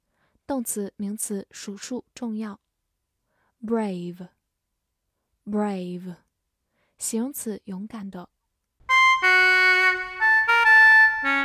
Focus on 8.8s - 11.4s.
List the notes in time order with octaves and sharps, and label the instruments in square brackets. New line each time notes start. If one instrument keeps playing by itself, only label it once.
[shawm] C6
F#4
A5
A#4
A5
C#4